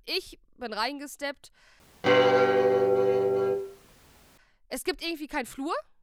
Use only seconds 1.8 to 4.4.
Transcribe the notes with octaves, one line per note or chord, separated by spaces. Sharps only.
G2 B2